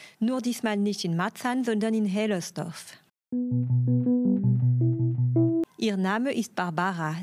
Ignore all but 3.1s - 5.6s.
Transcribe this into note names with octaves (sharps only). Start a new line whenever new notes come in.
B3
B2
B2
B3
B3
G3
B2
B2
E4
B2
B2
E4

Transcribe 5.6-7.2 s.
Ihr Name ist Barbara.